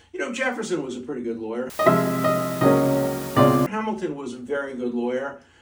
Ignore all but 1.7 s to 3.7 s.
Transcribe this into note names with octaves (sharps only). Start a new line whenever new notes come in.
D#5
C3 F3 G#3 E5
D#5
C#2 C#3 F#3 A#3 C#4 D#5
C#2 B2 G#3 C4 F4 D5